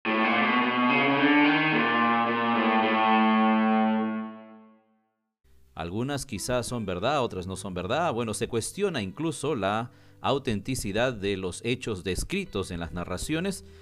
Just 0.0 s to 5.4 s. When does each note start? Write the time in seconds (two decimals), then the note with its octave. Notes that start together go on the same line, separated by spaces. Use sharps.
0.06 A2
0.24 A#2
0.42 B2
0.62 B2
0.89 C#3
1.07 C#3
1.16 D3
1.44 D#3
1.72 A#2
2.26 A#2
2.55 A2
2.82 A2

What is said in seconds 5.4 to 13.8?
Algunas quizás son verdad, otras no son verdad. Bueno, se cuestiona incluso la autenticidad de los hechos descritos en las narraciones.